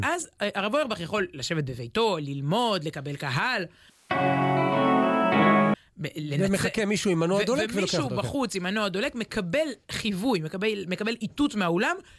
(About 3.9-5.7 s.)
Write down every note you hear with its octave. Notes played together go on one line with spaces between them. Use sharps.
C#3 F#3 C#4 E4 F#4
F#4
E4
F#3 A3 C4 D#4 F#4
E4
D#3 G#3 C#4 E4 F#4
C#5